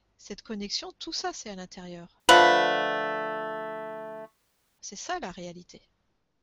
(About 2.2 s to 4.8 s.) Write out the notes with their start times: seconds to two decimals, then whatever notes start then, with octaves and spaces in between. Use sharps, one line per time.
2.29 D3 F3 A3 B4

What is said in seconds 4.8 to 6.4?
C'est ça la réalité.